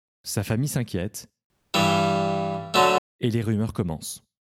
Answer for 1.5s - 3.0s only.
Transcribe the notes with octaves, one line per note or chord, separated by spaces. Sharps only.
G2 E3 G3
D3 F#3 A3